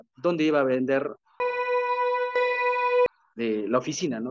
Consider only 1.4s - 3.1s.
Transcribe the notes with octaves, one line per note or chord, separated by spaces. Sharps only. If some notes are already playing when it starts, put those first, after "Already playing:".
Already playing: B4
B4